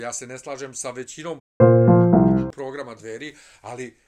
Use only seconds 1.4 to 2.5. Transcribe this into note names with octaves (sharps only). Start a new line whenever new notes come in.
A#2 C5
F3
C2